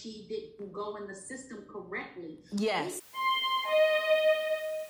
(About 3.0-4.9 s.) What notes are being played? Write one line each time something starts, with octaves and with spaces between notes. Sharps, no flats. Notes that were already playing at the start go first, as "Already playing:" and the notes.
C6
D#5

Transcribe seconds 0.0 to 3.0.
she didn't go in the system correctly. Yes.